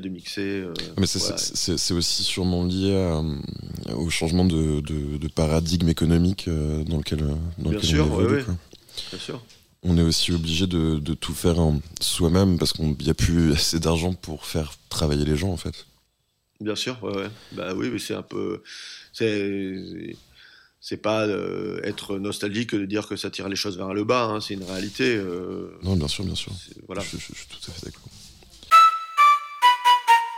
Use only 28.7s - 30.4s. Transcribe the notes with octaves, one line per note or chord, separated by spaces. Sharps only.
E6
D6
B5
B5
A#5